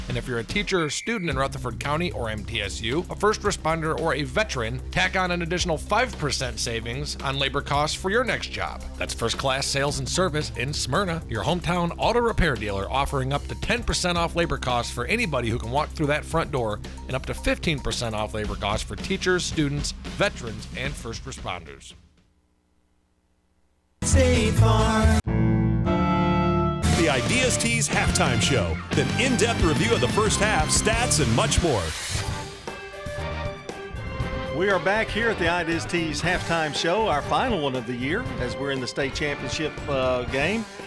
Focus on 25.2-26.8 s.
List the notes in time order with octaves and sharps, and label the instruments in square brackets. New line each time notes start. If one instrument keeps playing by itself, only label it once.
[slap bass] A#1 E3 F#3 [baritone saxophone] A2
[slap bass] D1 F#3 D4 [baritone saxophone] F3 [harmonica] E5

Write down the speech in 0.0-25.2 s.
And if you're a teacher or student in Rutherford County or MTSU, a first responder, or a veteran, tack on an additional 5% savings on labor costs for your next job. That's First Class Sales and Service in Smyrna, your hometown auto repair dealer offering up to 10% off labor costs for anybody who can walk through that front door and up to 15% off labor costs for teachers, students, veterans, and first responders. State Farm.